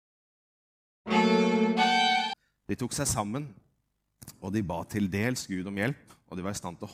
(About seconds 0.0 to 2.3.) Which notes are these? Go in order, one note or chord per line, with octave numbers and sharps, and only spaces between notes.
F#3 A3 A#3 A4
F#5 G5 A5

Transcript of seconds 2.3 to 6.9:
De tok seg sammen og de ba til dels Gud om hjelp, og de var i stand til å